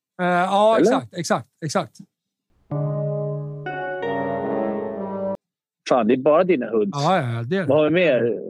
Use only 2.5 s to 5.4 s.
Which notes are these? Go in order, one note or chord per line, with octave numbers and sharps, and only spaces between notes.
D3 G#3
C#4 F#4
G2 C#3 A#4
F#2 A2 G#3
G#2 G3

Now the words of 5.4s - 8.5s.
Fan, det är bara dina hoods. Ja, ja, det är Vad har vi mer?